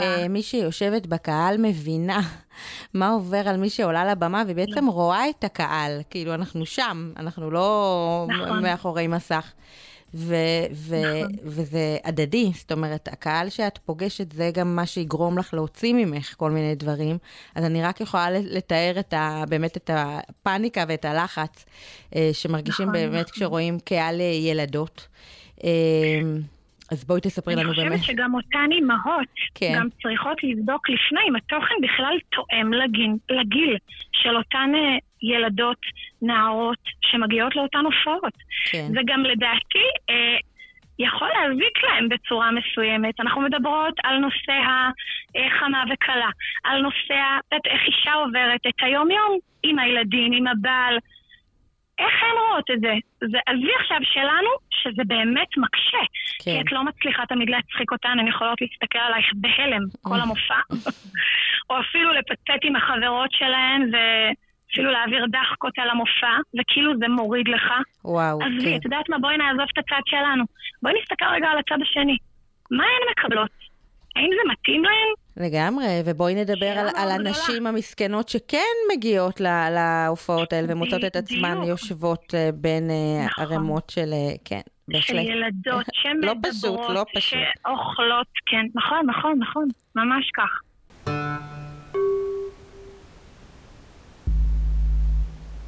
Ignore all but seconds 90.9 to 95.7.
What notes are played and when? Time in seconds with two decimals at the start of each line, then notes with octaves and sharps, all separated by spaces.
91.07 D3
91.94 G4
94.27 G#1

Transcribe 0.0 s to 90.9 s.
אה, מי שיושבת בקהל מבינה מה עובר על מי שעולה לבמה ובעצם רואה את הקהל, כאילו אנחנו שם, אנחנו לא נכון. מאחורי מסך. ו- ו- וזה הדדי, זאת אומרת, הקהל שאת פוגשת זה גם מה שיגרום לך להוציא ממך כל מיני דברים, אז אני רק יכולה לתאר את ה, באמת את הפאניקה ואת הלחץ אה, שמרגישים נכון, באמת נכון. כשרואים קהל ילדות. אה, אז בואי תספרי לנו אני באמת. חושבת שגם אותן אימהות כן. גם צריכות לבדוק לפני אם התוכן בכלל תואם לגיל, לגיל של אותן אה, ילדות, נערות, שמגיעות לאותן הופעות. כן. וגם לדעתי אה, יכול להזיק להם בצורה מסוימת. אנחנו מדברות על נושא החמה וקלה, על נושא, את יודעת, איך אישה עוברת את היום-יום עם הילדים, עם הבעל. איך הן רואות את זה? זה עזבי עכשיו שלנו, שזה באמת מקשה. כן. כי את לא מצליחה תמיד להצחיק אותן, הן יכולות להסתכל עלייך בהלם כל המופע. או אפילו לפצט עם החברות שלהן, ואפילו להעביר דחקות על המופע, וכאילו זה מוריד לך. וואו, עזבי, כן. את יודעת מה? בואי נעזוב את הצד שלנו. בואי נסתכל רגע על הצד השני. מה הן מקבלות? האם זה מתאים להן? לגמרי, ובואי נדבר על, על הנשים המסכנות שכן מגיעות לה- להופעות האלה ומוצאות את עצמן. יושבות אה, בין אה, נכון. ערימות של, אה, כן, של בהחלט. ילדות לא שמדברות, פשוט, לא פשוט. שאוכלות, כן, נכון, נכון, נכון, ממש כך.